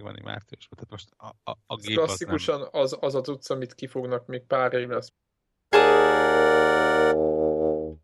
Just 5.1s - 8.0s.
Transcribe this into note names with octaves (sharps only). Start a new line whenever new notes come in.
D#2 G#4 A#4 D5 F#5 A5 D#6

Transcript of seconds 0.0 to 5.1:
megvenni márciusban. Tehát most a, a, a gép Klasszikusan az, nem... az, az a tudsz, amit kifognak, még pár év lesz,